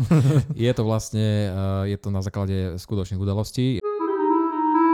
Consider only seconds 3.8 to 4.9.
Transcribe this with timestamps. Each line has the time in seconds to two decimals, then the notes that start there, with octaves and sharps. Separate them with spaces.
3.84 G#4
4.00 E4
4.07 G4
4.18 D#4
4.30 E4
4.51 D#4
4.74 E4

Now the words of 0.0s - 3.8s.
je to vlastne, eh, je to na základe skutočných udalostí.